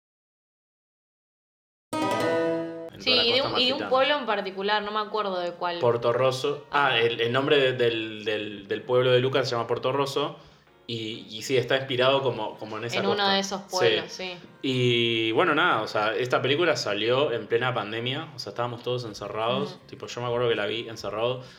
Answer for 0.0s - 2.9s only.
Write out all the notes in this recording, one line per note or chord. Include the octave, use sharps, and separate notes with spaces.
D#4
G3
A3
E3